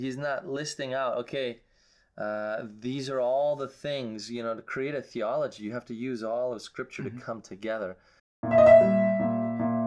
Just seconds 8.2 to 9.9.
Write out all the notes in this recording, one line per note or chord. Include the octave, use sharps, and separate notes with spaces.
A#2
E5
D#5
E5
G3
A#2
A#2